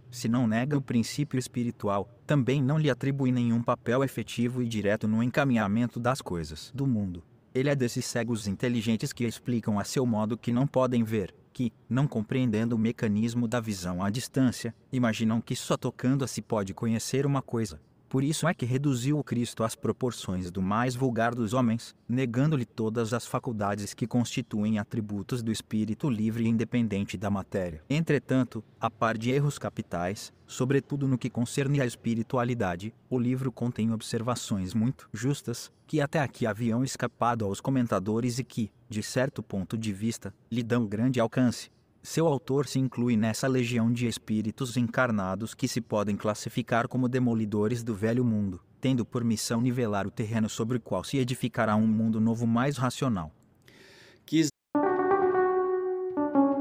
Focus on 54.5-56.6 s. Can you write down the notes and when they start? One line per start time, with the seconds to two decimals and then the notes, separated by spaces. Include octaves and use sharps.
54.75 D4
54.83 G4
54.86 F#4
54.99 F#4
55.11 G4
55.22 F#4
55.34 F#4
56.17 D4
56.35 C#4